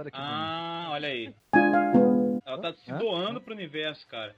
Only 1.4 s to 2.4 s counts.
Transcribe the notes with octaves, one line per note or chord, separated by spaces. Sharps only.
G#3 D4 F4 G#5
F5
G#3 B3 F4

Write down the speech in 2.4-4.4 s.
Ela tá se doando pro universo, cara.